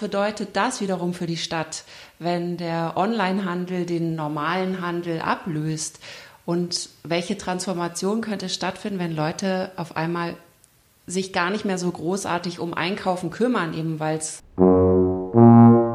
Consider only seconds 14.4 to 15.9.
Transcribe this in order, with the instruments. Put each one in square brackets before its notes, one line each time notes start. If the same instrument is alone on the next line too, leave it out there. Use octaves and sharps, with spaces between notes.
[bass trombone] F#2
A#2